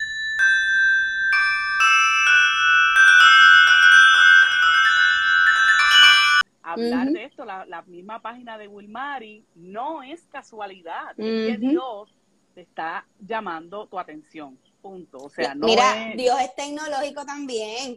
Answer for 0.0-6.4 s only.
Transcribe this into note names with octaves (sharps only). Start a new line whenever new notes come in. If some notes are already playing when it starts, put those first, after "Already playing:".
Already playing: A6
G6
D6 D7
E6 E7
F#6
G6
F#6
E6
F#6
F#6
G6
E6
G6
F#6
E6
G6
A6
G6
A6
G6
A6
D6 D7
F#6 F#7
D6 D7